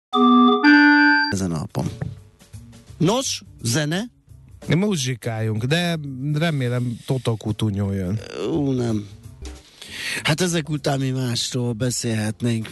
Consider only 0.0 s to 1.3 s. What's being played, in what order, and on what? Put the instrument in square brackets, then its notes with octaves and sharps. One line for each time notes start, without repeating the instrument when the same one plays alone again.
[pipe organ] B3 G#4 D6
[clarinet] D4 [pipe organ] G6